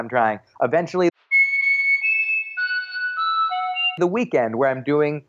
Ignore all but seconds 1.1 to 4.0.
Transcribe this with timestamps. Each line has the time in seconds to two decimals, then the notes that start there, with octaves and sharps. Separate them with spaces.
1.31 C#7
1.61 C#7
2.03 E7
2.57 F#6
3.17 E6
3.51 F#5
3.75 F7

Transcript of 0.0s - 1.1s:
I'm trying. Eventually